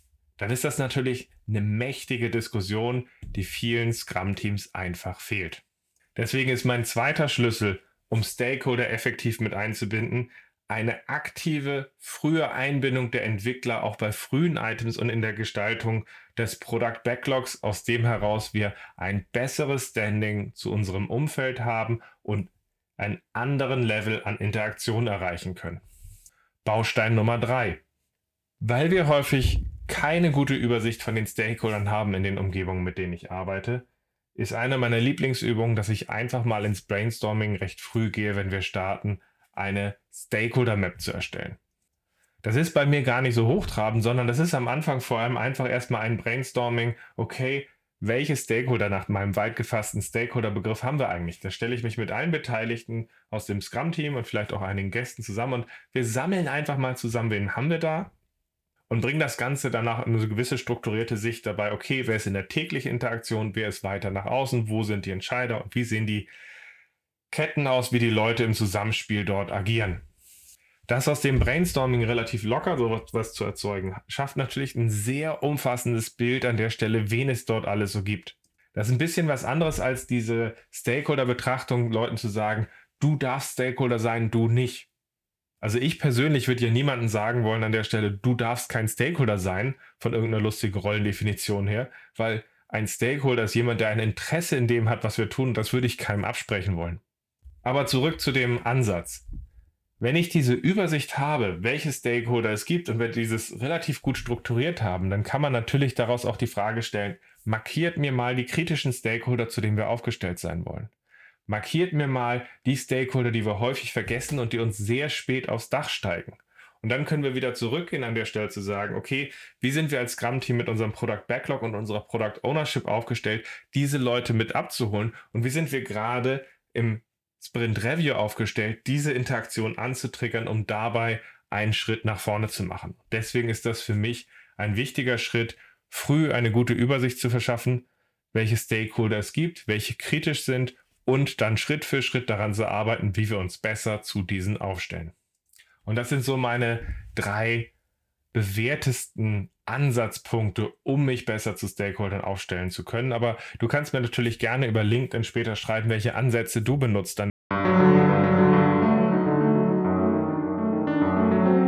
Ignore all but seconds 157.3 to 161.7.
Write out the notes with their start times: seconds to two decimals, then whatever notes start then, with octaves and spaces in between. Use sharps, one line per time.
157.51 G2
157.65 F#3
157.80 D3
157.95 G2
158.09 G2
158.24 F#3
158.38 D3
158.53 G2
158.67 D3
158.82 A3
158.97 F#3
159.12 D#4
159.26 D3
159.41 A3
159.55 F#3
159.70 D#4
159.84 F#2
159.99 A3
160.14 D#3
160.28 D4
160.43 F#2
160.58 A3
160.73 D#3
160.87 D4
161.01 F#2
161.16 A3
161.31 F#3
161.46 C4